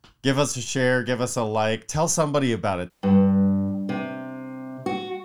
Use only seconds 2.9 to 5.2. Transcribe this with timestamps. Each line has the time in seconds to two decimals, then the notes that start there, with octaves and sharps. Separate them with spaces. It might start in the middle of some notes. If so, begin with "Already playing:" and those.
3.03 G2
3.89 C3
4.86 F#4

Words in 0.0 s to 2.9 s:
Give us a share, give us a like, tell somebody about it.